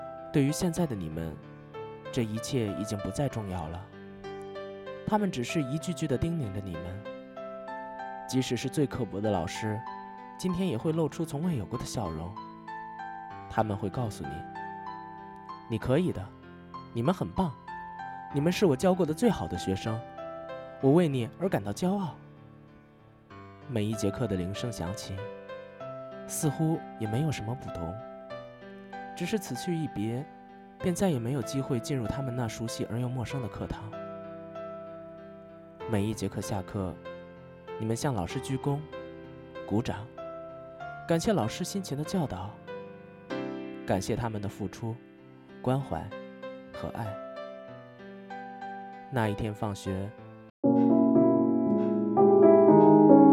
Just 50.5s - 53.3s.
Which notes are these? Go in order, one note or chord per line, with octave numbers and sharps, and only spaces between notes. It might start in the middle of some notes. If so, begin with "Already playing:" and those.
B2 A#3 C#4
E4
B2 A#3 E4
A#2 G#3
A#2 G#3 G4
E4
D#3 G#3 D#4
C#4